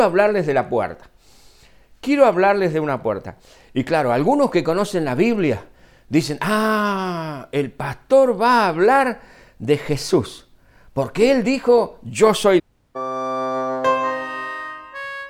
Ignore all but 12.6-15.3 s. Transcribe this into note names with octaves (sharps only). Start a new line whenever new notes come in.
C3 D6
C5
D#4
C#5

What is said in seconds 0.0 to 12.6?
hablarles de la puerta. Quiero hablarles de una puerta. Y claro, algunos que conocen la Biblia dicen, ah, el pastor va a hablar de Jesús, porque Él dijo, yo soy